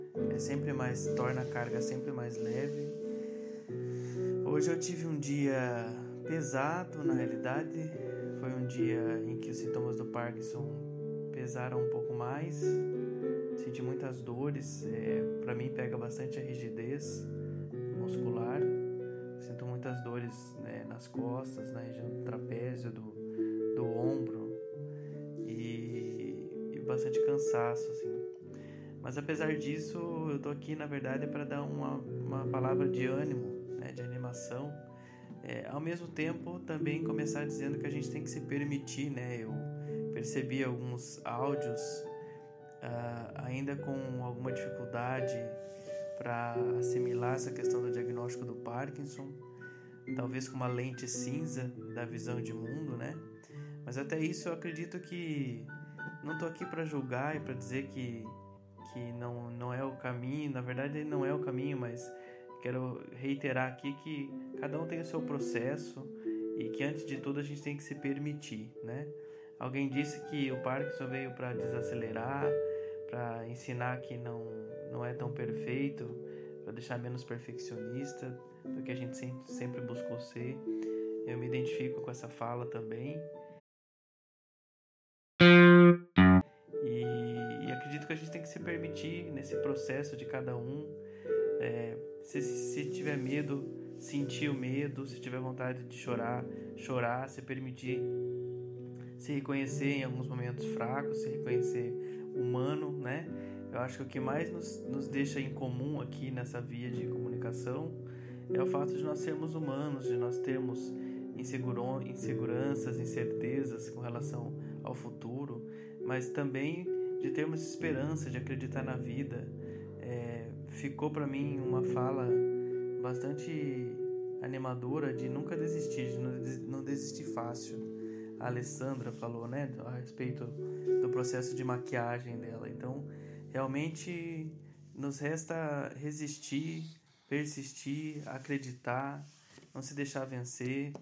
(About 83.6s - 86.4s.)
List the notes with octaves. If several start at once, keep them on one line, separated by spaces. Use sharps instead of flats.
F3
F#2